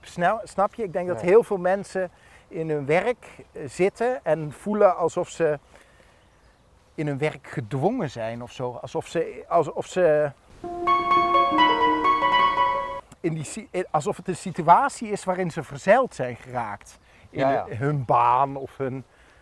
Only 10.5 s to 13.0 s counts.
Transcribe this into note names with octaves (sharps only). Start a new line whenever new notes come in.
F4
F4 C#6
F4
C#6
F4
C#5 C#6
D#4
B5
A#4
B5
D#4
F#4 C#6
C#5 B5
B5
F#4 C#6
C#5 B5
C#5